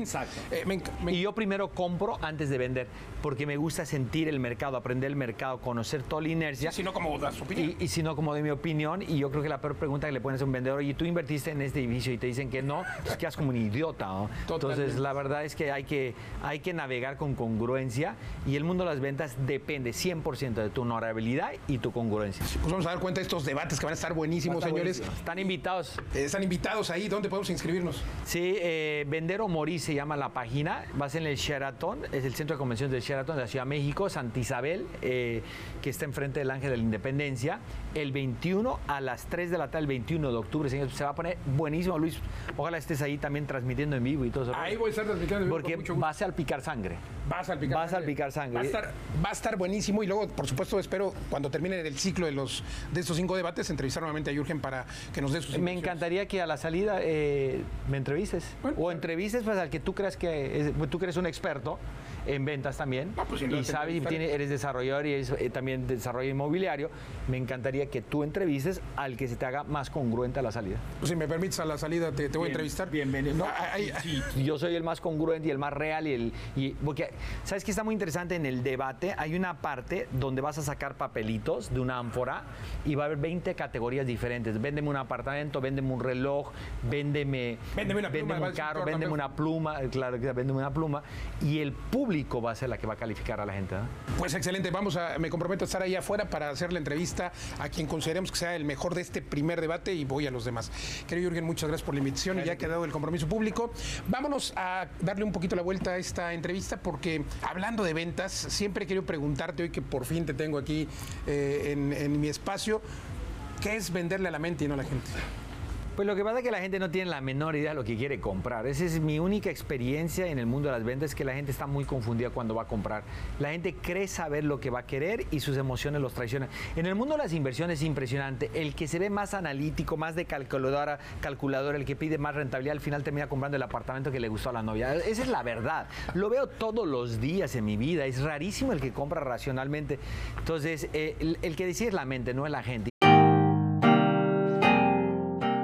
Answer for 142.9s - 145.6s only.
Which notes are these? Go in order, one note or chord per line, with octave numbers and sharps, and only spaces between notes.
G#2 D#3 A#3 G4
C3 D#3 G3 A#3
F2 C3 G3 A#3 G#4
C3 G3 A#3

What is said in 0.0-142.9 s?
Exacto. Eh, me enc- me Y yo primero compro antes de vender, porque me gusta sentir el mercado, aprender el mercado, conocer toda la inercia. si no, como das tu opinión. Y, y si no, como de mi opinión, y yo creo que la peor pregunta que le pones a un vendedor, y tú invertiste en este edificio y te dicen que no, pues quedas como un idiota. ¿no? Entonces, la verdad es que hay, que hay que navegar con congruencia y el mundo de las ventas depende 100% de tu honorabilidad y tu congruencia. Pues vamos a dar cuenta de estos debates que van a estar buenísimos, señores. Están invitados. Están invitados ahí. ¿Dónde podemos inscribirnos? Sí, eh, Vender o Morir se llama la página. Va a ser en el Sheraton, es el centro de convenciones del Sheraton de la Ciudad de México, Santa Isabel, eh, que está enfrente del Ángel de la Independencia. El 21 a las 3 de la tarde, el 21 de octubre, señores, se va a poner buenísimo, Luis. Ojalá estés ahí también transmitiendo en vivo y todo eso. Ahí voy a estar transmitiendo en vivo Porque con mucho gusto. va a salpicar sangre. Va a salpicar Va a salpicar sangre. Va a, estar, va a estar buenísimo y luego, por supuesto, espero cuando termine el ciclo de los de estos cinco debates, entrevistar nuevamente a Jürgen para que nos sus Me impresiones. encantaría que a la salida eh, me entrevistes. Bueno. o entrevistes pues, al que tú creas que es- tú crees un experto en ventas también. Ah, pues, y sabes, tiene- eres desarrollador y eres eh, también desarrollo inmobiliario. Me encantaría que tú entrevistes al que se te haga más congruente a la salida. Pues, si me permites a la salida, te, te voy a entrevistar. Bienvenido. No, hay- Yo soy el más congruente y el más real y el y porque sabes que está muy interesante en el debate. Hay una parte donde vas a sacar papelitos de una ánfora y va a haber 20 categorías diferentes. Véndeme un apartamento, véndeme un reloj, véndeme, Véndeme una pluma, va a un carro, véndeme una pluma, claro que véndeme una pluma y el público va a ser la que va a calificar a la gente. ¿no? Pues excelente, vamos a, me comprometo a estar ahí afuera para hacer la entrevista a quien consideremos que sea el mejor de este primer debate y voy a los demás. Querido Jürgen, muchas gracias por la invitación y ya ha quedado el compromiso público. Vámonos a darle un poquito la vuelta a esta entrevista porque hablando de ventas, siempre he querido preguntarte hoy que por fin te tengo aquí eh, en, en mi espacio, ¿qué es venderle a la mente y no a la gente? Pues lo que pasa es que la gente no tiene la menor idea de lo que quiere comprar. Esa es mi única experiencia en el mundo de las ventas, que la gente está muy confundida cuando va a comprar. La gente cree saber lo que va a querer y sus emociones los traicionan. En el mundo de las inversiones es impresionante. El que se ve más analítico, más de calculadora, calculadora, el que pide más rentabilidad, al final termina comprando el apartamento que le gustó a la novia. Esa es la verdad. Lo veo todos los días en mi vida. Es rarísimo el que compra racionalmente. Entonces, eh, el, el que decide es la mente, no es la gente.